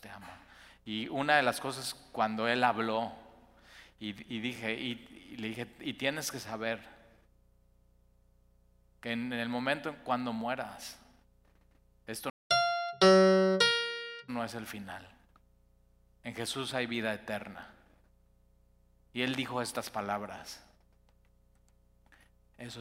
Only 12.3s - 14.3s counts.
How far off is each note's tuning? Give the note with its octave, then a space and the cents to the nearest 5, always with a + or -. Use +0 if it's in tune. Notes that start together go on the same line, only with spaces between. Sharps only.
F5 -15
F#3 +40
A#4 +10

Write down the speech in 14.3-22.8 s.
no es el final. En Jesús hay vida eterna. Y Él dijo estas palabras. Eso